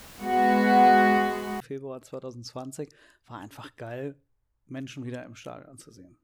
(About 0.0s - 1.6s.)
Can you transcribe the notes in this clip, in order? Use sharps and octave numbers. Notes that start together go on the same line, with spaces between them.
G#3 B3 F#4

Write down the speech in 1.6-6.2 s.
Februar 2020 war einfach geil, Menschen wieder im Stadion zu sehen.